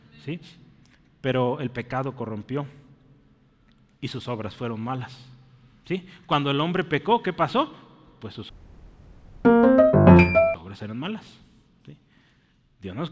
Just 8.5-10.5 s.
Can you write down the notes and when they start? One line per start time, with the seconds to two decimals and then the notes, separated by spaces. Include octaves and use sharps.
9.45 A#3
9.63 C4
9.78 D#5
9.93 G1
10.07 F2
10.19 D7
10.35 E5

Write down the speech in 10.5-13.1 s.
obras eran malas. ¿sí? Dios nos